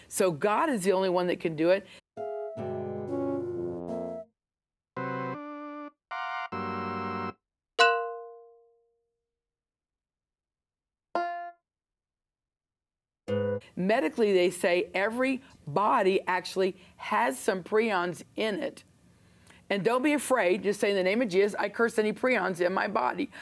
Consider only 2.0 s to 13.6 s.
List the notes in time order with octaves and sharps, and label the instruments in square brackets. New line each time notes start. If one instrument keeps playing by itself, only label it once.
[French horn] G#4 [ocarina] E5 [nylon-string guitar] F5
[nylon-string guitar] G2 B2 D3 [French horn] G#3
[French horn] C#4 [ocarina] F4
[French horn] F2
[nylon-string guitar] A#3 [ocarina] E5
[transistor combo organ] C3 F#3 B4 C5
D4
F5 F#5 A#5 C6 D6
G2 F#3 A#3 C6 E6
[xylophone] A#4 F5 C6 F#6 E7
[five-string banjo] F4
[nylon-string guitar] G#2 [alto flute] B4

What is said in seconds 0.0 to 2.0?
So God is the only one that can do it.